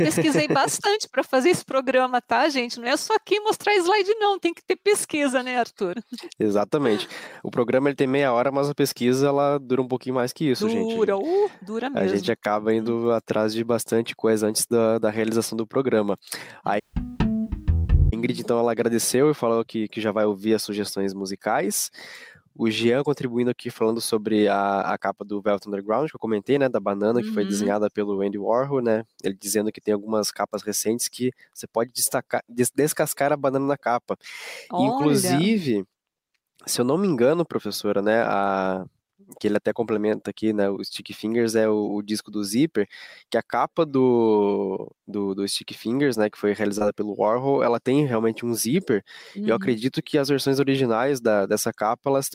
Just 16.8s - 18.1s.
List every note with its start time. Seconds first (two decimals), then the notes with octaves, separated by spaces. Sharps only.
16.96 B3
17.20 A3
17.52 D#4
17.68 E2
17.89 E1 C#2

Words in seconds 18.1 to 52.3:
Ingrid, então, ela agradeceu e falou que, que já vai ouvir as sugestões musicais. O Jean contribuindo aqui falando sobre a, a capa do Velvet Underground, que eu comentei, né, da banana, que foi Uhum. desenhada pelo Andy Warhol, né, ele dizendo que tem algumas capas recentes que você pode destacar, des- descascar a banana na capa. Olha, Inclusive, se eu não me engano, professora, né, a, que ele até complementa aqui, né, o Sticky Fingers é o, o disco do Zipper, que a capa do, do, do Sticky Fingers, né, que foi realizada pelo Warhol, ela tem realmente um zíper, e eu uhum. acredito que as versões originais da, dessa capa, elas,